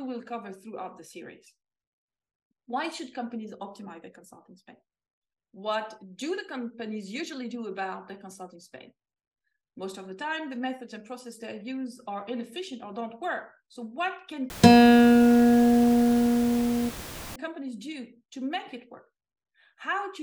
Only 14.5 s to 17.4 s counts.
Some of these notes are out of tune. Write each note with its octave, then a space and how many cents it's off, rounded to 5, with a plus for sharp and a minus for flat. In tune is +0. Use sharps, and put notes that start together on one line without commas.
A#3 +40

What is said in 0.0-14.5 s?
will cover throughout the series. Why should companies optimize their consulting spend? What do the companies usually do about their consulting spend? Most of the time, the methods and processes they use are inefficient or don't work. So, what can